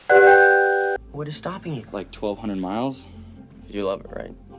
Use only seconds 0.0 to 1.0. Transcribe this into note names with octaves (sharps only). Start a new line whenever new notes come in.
G4 B4 D5 F#5 F#6
G5 G6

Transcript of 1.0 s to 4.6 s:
What is stopping you? Like 1,200 miles? You love it, right?